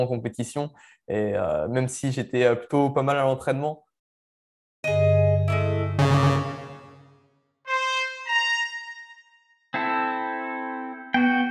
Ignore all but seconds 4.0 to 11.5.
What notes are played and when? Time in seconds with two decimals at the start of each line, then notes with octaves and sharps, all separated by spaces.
4.84 G2 D3 G#4 D#5
5.48 G#3 A3 E4
5.99 C#3 A#4
6.13 A#3
7.68 C5
8.27 A#5
9.74 C4 E4 A4
11.14 B3 F#4 G5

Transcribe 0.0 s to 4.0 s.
en compétition. Et même si j'étais plutôt pas mal à l'entraînement,